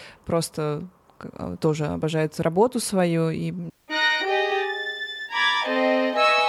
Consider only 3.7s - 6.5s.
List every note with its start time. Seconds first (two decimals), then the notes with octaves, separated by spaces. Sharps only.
3.91 D#4 F#6 A#6 D7
4.26 G4 G#4 D#5
4.57 A6
5.31 A#5 B5 D6 G#6 A6
5.66 C4 A4 C5 D#5
6.17 B4 D#5 E5 G#5 C#6 E6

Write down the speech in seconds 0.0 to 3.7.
просто а, тоже обожает работу свою и